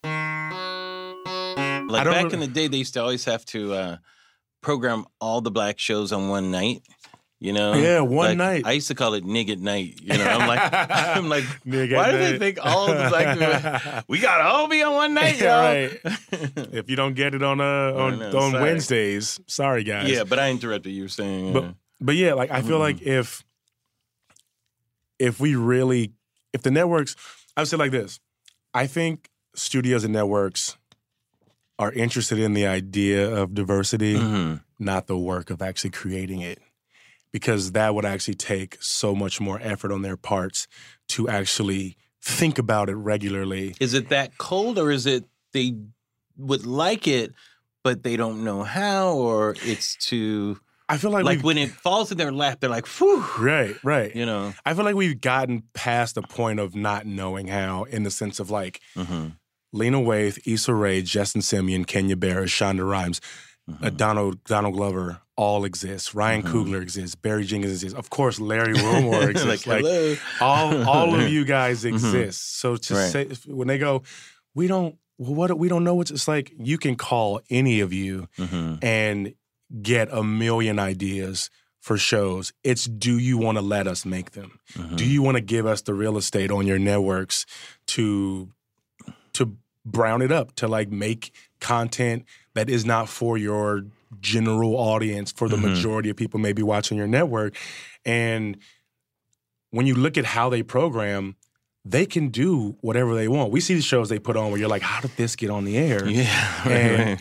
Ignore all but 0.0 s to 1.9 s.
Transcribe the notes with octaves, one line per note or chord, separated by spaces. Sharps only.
D#3
F#3
F#3
C#3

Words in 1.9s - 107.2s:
Like don't back in the day, they used to always have to uh, program all the black shows on one night. You know? Yeah, one Like, night. I used to call it "nig at night." You know, I'm like, I'm like, Nigga why do they think all the black people? We gotta all be on one night, Yeah, right. if you don't get it on uh on, know, on sorry. Wednesdays, sorry guys. yeah, but I interrupted you saying. but uh, but yeah, like I feel Mm-hmm. like if if we really if the networks, I would say like this. I think studios and networks are interested in the idea of diversity, mhm. not the work of actually creating it. Because that would actually take so much more effort on their parts to actually think about it regularly. Is it that cold, or is it they would like it, but they don't know how, or it's too I feel like, like when it falls in their lap, they're like, "Whew," right, right. you know. I feel like we've gotten past the point of not knowing how, in the sense of like hmm Lena Waithe, Issa Rae, Justin Simien, Kenya Barris, Shonda Rhimes, Mm-hmm. uh, Donald Donald Glover all exist. Ryan Coogler exists. Barry Jenkins exists. Of course, Larry Wilmore exists. like, like all all of you guys exist. So to Right. say when they go, we don't. Well, what we don't know what's it's like. You can call any of you hmm and get a million ideas for shows. It's do you want to let us make them? Mm-hmm. Do you want to give us the real estate on your networks to to brown it up to like make content that is not for your general audience for the Mm-hmm. majority of people maybe watching your network and when you look at how they program they can do whatever they want. We see the shows they put on where you're like, how did this get on the air? Yeah, and right.